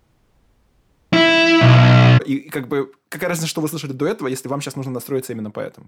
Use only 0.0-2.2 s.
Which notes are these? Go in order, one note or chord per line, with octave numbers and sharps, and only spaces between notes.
E4
B1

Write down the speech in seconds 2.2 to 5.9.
И, и как бы какая разница, что вы слышали до этого, если вам сейчас нужно настроиться именно по этому.